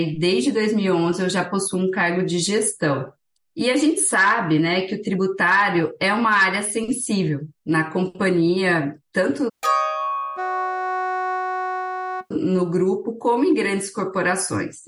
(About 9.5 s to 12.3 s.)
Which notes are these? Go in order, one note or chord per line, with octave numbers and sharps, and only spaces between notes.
C#5 D#5 G5
F#4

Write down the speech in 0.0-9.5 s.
E desde 2011 eu já possuo um cargo de gestão. E a gente sabe, né, que o tributário é uma área sensível na companhia, tanto